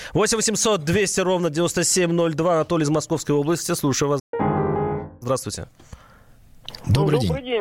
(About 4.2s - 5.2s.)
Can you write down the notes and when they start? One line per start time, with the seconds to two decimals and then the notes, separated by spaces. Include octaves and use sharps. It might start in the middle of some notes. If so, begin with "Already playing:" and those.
4.33 A#4
4.39 G1 F2 D#3 G#3 G#4
4.57 G4
4.75 G#4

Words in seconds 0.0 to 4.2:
8 800 200 ровно 9702. Анатолий из Московской области. Слушаю вас.